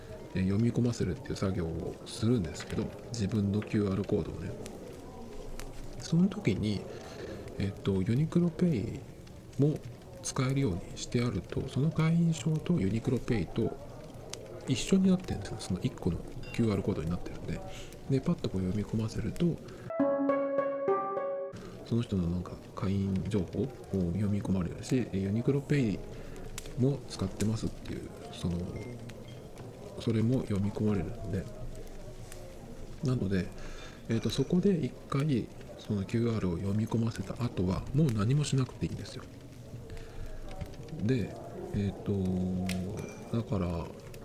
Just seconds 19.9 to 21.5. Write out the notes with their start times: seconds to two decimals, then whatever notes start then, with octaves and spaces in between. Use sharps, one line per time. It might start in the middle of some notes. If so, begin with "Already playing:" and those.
Already playing: E5
20.00 C#4
20.29 C#5
20.58 C#5
20.88 G4
21.17 C#5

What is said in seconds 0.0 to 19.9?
読み込ませるっていう作業をするんですけど自分の QR コードをね。その時にえっとユニクロペイも使えるようにしてあるとその会員証とユニクロペイと一緒になってるんですよ。その1個の QR コードになってるんで。でパッとこう読み込ませると